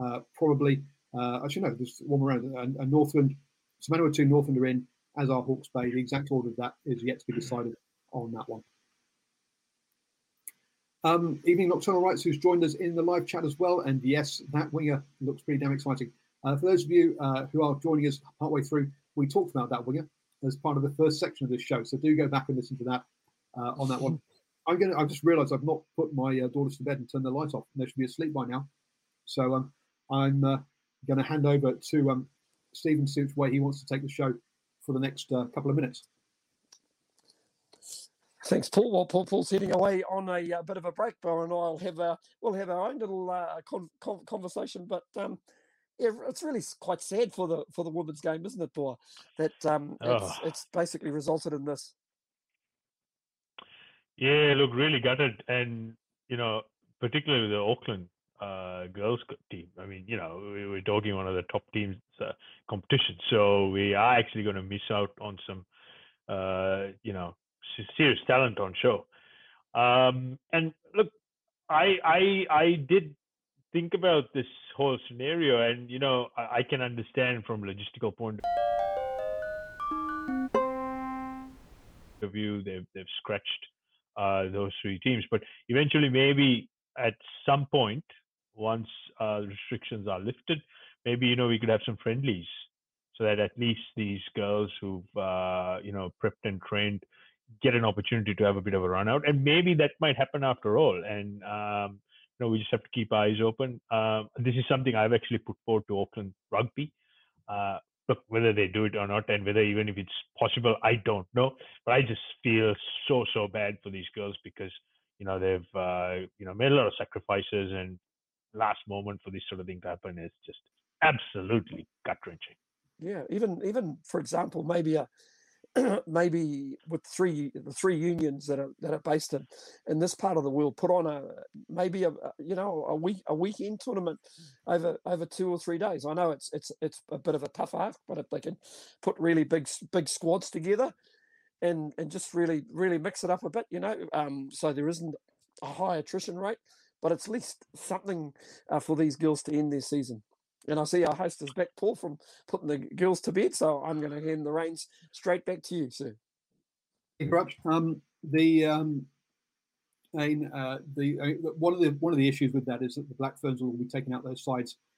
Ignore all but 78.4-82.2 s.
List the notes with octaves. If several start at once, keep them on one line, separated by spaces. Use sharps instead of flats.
F5
D5
G5
C5
D#5
F#6
D6
D#4
F#6
C4
C4 C5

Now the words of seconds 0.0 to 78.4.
uh, probably uh, actually, no, there's one more round. And, and Northland, so Manawatu Northland are in, as are Hawke's Bay. The exact order of that is yet to be decided on that one. Um, evening Nocturnal Rights, who's joined us in the live chat as well. And yes, that winger looks pretty damn exciting. Uh, for those of you uh, who are joining us partway through, we talked about that winger as part of the first section of this show. So do go back and listen to that uh, on that one. I'm gonna. I've just realised I've not put my uh, daughters to bed and turned the light off. And they should be asleep by now. So um, I'm uh, going to hand over to um, Stephen Suits where he wants to take the show for the next uh, couple of minutes. Thanks, Paul. Well, Paul, Paul's heading away on a, a, bit of a break, Bo and I'll have a, we'll have our own little uh, con- con- conversation. But um, it's really quite sad for the for the women's game, isn't it, Boy? That um, oh. it's, it's basically resulted in this. Yeah, look, really gutted, and you know, particularly the Auckland uh, girls team. I mean, you know, we, we're talking one of the top teams uh, competition, so we are actually going to miss out on some, uh, you know, serious talent on show. Um, and look, I I I did think about this whole scenario, and you know, I, I can understand from logistical point